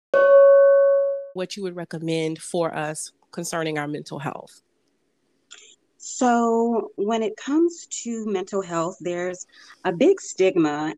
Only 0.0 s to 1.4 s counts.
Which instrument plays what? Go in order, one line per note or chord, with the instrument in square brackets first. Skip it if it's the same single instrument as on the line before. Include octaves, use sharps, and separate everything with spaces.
[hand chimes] C#5